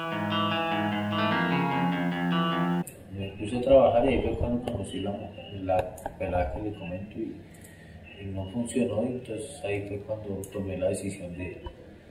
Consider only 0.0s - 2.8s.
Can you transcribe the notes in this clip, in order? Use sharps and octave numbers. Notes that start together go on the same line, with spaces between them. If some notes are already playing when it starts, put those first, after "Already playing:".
Already playing: E3
G#2
E3
E3
G#2
G#2
E3
A3
F2 A#3
C#3
F2
F2
F2
E3
F2